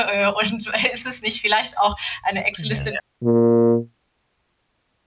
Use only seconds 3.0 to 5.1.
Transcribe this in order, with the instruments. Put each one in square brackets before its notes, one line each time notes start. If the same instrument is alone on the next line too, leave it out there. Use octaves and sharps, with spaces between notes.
[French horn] A#2